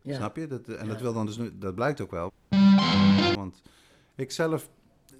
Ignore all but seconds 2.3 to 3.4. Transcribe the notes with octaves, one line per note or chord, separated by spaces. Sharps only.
G3
E2 C6
G2
D#4 F4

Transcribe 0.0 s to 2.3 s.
Ja. Snap je? Dat, en dat wil dan dus nu, dat blijkt ook wel.